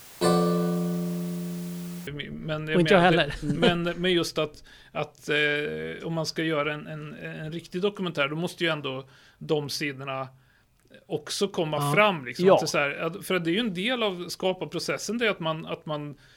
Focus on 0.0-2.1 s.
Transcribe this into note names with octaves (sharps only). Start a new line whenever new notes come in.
F2 B4 C5 D5 F#5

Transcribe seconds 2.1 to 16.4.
Eh, Men, Och inte jag heller. Men, men just att, att eh, om man ska göra en, en, en riktig dokumentär, då måste ju ändå de sidorna också komma Ja. fram. Liksom. Ja. Så här, för det är ju en del av skaparprocessen, det är att man, att man